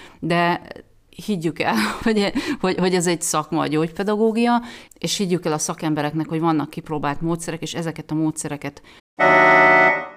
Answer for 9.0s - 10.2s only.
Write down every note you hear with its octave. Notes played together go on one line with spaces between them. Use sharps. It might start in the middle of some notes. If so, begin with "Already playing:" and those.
D#2 F#3 D4 D#5 E5 F#5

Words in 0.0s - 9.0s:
de higgyük el, hogy, hogy, hogy ez egy szakma, a gyógypedagógia, és higgyük el a szakembereknek, hogy vannak kipróbált módszerek, és ezeket a módszereket